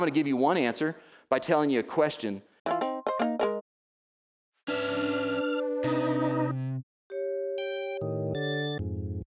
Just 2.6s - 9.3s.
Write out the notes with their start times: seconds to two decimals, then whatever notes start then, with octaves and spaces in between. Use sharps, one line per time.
2.66 E3 E4 F4
2.81 C4 D#4
3.07 C5 D#5
3.19 A#3 D#4
3.39 G#3 A#4 D#5
4.68 C#4 D4 B4 E5 F6
5.84 C3 D#4
7.10 G4 C#5
7.58 G5
8.01 A2 D#3
8.35 D3 A6
8.79 F2 G#2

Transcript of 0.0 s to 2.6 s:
going to give you one answer by telling you a question